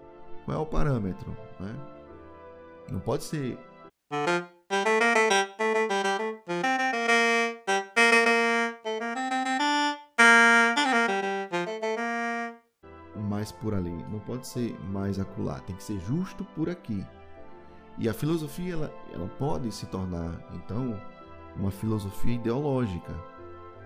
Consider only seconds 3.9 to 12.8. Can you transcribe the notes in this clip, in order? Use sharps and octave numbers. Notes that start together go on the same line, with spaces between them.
D3
F3
G3
A3
A#3
A3
G3
A3
A3
G3
G3
A3
F3
C4
C4
A#3
A#3
G3
A#3
A#3
A#3
A3
A#3
C4
C4
C4
D4
A#3
D4
C4
A#3
G3
G3
F3
A3
A3
A#3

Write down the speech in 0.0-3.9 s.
Qual é o parâmetro? Né? Não pode ser